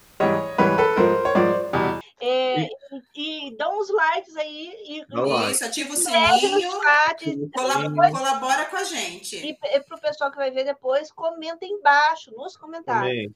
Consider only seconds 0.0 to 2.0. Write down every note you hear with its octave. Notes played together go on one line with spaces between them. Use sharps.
G#2 E3 G3 C#5 D#5
G#2 E3 G3 B4 C#5
A4 B4
G#2 F3 A#4 C5
C#5
G#2 F3 C5 D5
E2 B2 G3